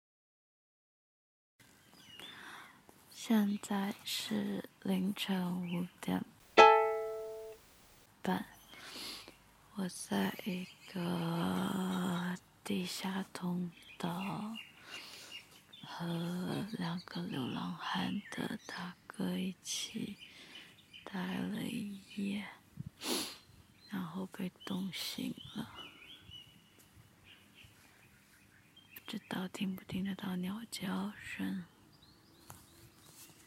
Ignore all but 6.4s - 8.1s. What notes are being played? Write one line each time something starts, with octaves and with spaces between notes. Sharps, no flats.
A4 E5 G#5 A5